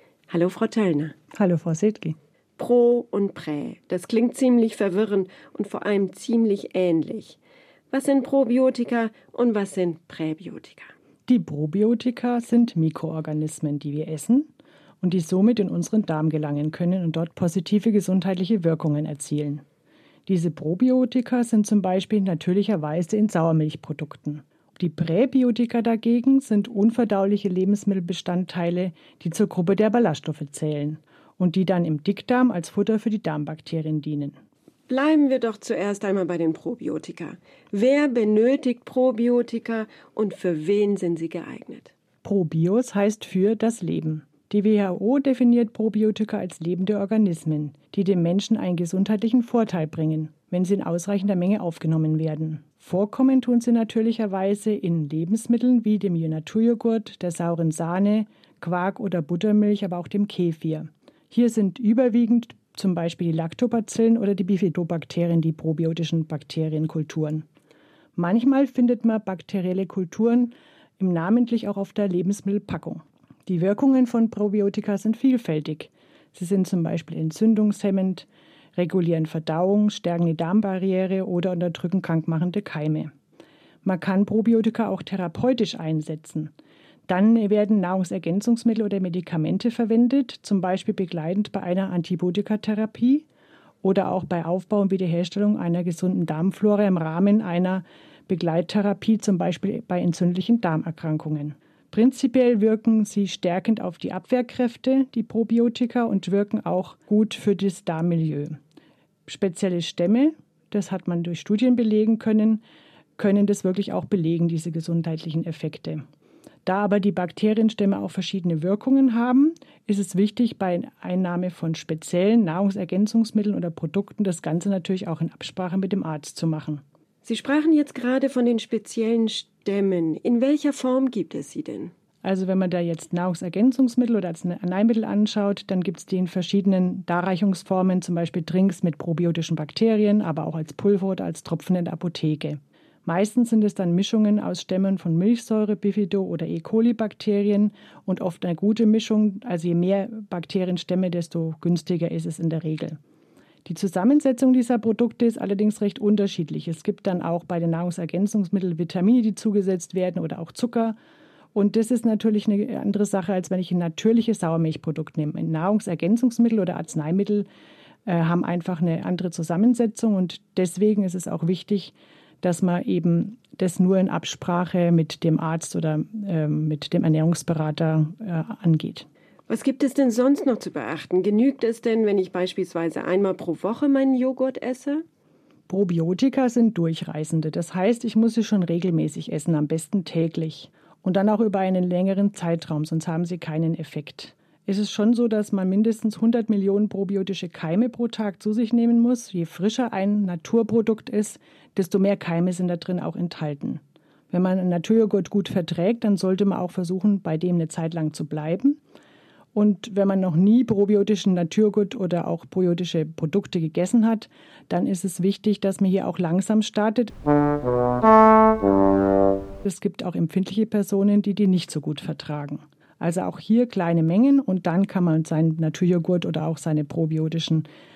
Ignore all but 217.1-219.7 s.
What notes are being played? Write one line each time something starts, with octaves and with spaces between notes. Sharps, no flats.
D3
B2
A3
G2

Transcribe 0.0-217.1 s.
Hallo, Frau Töllner. Hallo, Frau Sedki. Pro und Prä. Das klingt ziemlich verwirrend und vor allem ziemlich ähnlich. Was sind Probiotika und was sind Präbiotika? Die Probiotika sind Mikroorganismen, die wir essen und die somit in unseren Darm gelangen können und dort positive gesundheitliche Wirkungen erzielen. Diese Probiotika sind zum Beispiel natürlicherweise in Sauermilchprodukten. Die Präbiotika dagegen sind unverdauliche Lebensmittelbestandteile, die zur Gruppe der Ballaststoffe zählen und die dann im Dickdarm als Futter für die Darmbakterien dienen. Bleiben wir doch zuerst einmal bei den Probiotika. Wer benötigt Probiotika und für wen sind sie geeignet? Probios heißt für das Leben. Die WHO definiert Probiotika als lebende Organismen, die dem Menschen einen gesundheitlichen Vorteil bringen, wenn sie in ausreichender Menge aufgenommen werden. Vorkommen tun sie natürlicherweise in Lebensmitteln wie dem Naturjoghurt, der sauren Sahne, Quark oder Buttermilch, aber auch dem Kefir. Hier sind überwiegend zum Beispiel die Lactobacillen oder die Bifidobakterien die probiotischen Bakterienkulturen. Manchmal findet man bakterielle Kulturen im namentlich auch auf der Lebensmittelpackung. Die Wirkungen von Probiotika sind vielfältig. Sie sind zum Beispiel entzündungshemmend, regulieren Verdauung, stärken die Darmbarriere oder unterdrücken krankmachende Keime. Man kann Probiotika auch therapeutisch einsetzen. Dann werden Nahrungsergänzungsmittel oder Medikamente verwendet, zum Beispiel begleitend bei einer Antibiotikatherapie oder auch bei Aufbau und Wiederherstellung einer gesunden Darmflora im Rahmen einer Begleittherapie, zum Beispiel bei entzündlichen Darmerkrankungen. Prinzipiell wirken sie stärkend auf die Abwehrkräfte, die Probiotika, und wirken auch gut für das Darmmilieu. Spezielle Stämme, das hat man durch Studien belegen können, können das wirklich auch belegen, diese gesundheitlichen Effekte. Da aber die Bakterienstämme auch verschiedene Wirkungen haben, ist es wichtig, bei Einnahme von speziellen Nahrungsergänzungsmitteln oder Produkten das Ganze natürlich auch in Absprache mit dem Arzt zu machen. Sie sprachen jetzt gerade von den speziellen Stämmen. In welcher Form gibt es sie denn? Also wenn man da jetzt Nahrungsergänzungsmittel oder als Arzneimittel anschaut, dann gibt es die in verschiedenen Darreichungsformen, zum Beispiel Drinks mit probiotischen Bakterien, aber auch als Pulver oder als Tropfen in der Apotheke. Meistens sind es dann Mischungen aus Stämmen von Milchsäure, Bifido oder E. coli-Bakterien und oft eine gute Mischung. Also je mehr Bakterienstämme, desto günstiger ist es in der Regel. Die Zusammensetzung dieser Produkte ist allerdings recht unterschiedlich. Es gibt dann auch bei den Nahrungsergänzungsmitteln Vitamine, die zugesetzt werden oder auch Zucker. Und das ist natürlich eine andere Sache, als wenn ich ein natürliches Sauermilchprodukt nehme. Nahrungsergänzungsmittel oder Arzneimittel äh, haben einfach eine andere Zusammensetzung und deswegen ist es auch wichtig, dass man eben das nur in Absprache mit dem Arzt oder äh, mit dem Ernährungsberater äh, angeht. Was gibt es denn sonst noch zu beachten? Genügt es denn, wenn ich beispielsweise einmal pro Woche meinen Joghurt esse? Probiotika sind Durchreisende. Das heißt, ich muss sie schon regelmäßig essen, am besten täglich. Und dann auch über einen längeren Zeitraum, sonst haben sie keinen Effekt ist es schon so, dass man mindestens 100 Millionen probiotische Keime pro Tag zu sich nehmen muss. Je frischer ein Naturprodukt ist, desto mehr Keime sind da drin auch enthalten. Wenn man einen Naturjoghurt gut verträgt, dann sollte man auch versuchen, bei dem eine Zeit lang zu bleiben. Und wenn man noch nie probiotischen Naturjoghurt oder auch probiotische Produkte gegessen hat, dann ist es wichtig, dass man hier auch langsam startet.